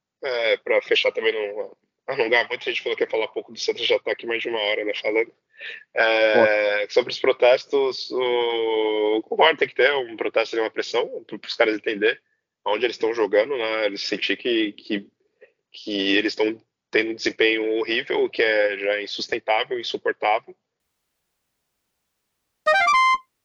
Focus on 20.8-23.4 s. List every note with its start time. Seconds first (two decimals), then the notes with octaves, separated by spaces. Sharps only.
22.67 D#5
22.74 G5
22.80 F5
22.87 D6
22.94 C6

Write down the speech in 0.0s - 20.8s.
é, para fechar também não alongar muito, a gente falou que ia falar pouco do Santos, já está aqui mais de uma hora né, falando. É, sobre os protestos, o concordo, tem que ter um protesto e uma pressão para os caras entender onde eles estão jogando, né, eles sentir que, que, que eles estão tendo um desempenho horrível, que é já insustentável, insuportável,